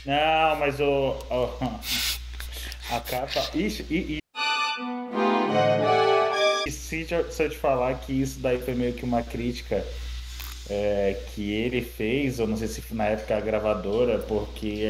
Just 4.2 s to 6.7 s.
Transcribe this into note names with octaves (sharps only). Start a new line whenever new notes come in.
A5 D6 D#6 F#6
B3
A3 B3 D#4 F4 G4 G#4
A1 D3 A3 C5 D#5 F#5
G4 A4 D5 E5 F#5 G#5
D#5 D6 G#6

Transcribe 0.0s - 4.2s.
Não, mas o. a capa. Ixi, e,